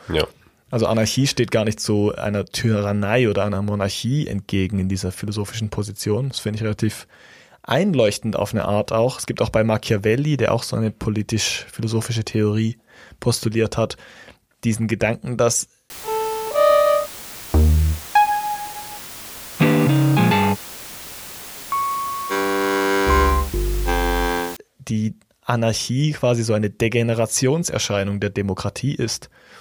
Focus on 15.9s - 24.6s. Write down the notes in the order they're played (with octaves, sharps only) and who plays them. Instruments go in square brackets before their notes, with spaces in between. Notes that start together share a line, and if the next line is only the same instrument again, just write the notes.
[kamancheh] A4
D5 D#5
[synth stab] D#2
G#5
[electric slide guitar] D#3 A#3 D4 G4 G#4 B4
C#3 D#4
A#2 F3 G#3 G#5
G2 G#4 A5
[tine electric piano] C#6
[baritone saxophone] G2
[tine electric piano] G1 C#2 C6
G1
[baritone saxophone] F2